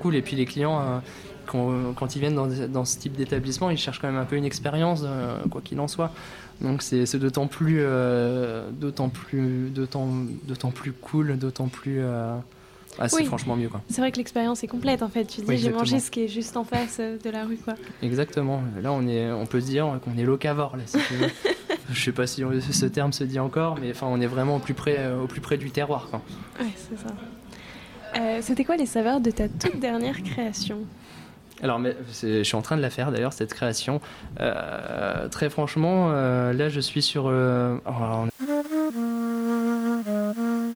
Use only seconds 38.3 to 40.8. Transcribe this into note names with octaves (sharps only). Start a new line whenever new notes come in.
C4
D4
D4
D#4
A#3
G#3
A#3